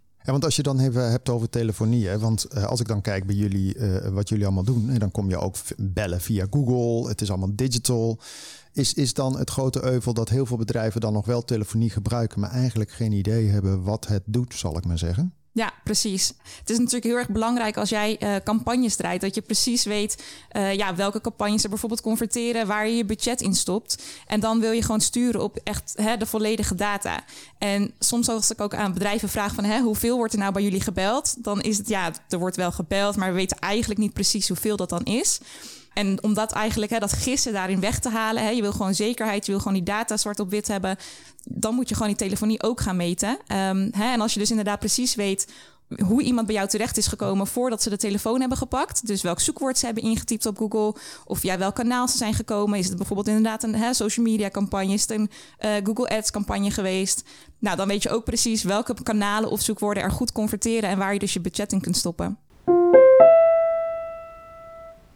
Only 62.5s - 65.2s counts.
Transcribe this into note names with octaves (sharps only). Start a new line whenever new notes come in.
F4
C5
E5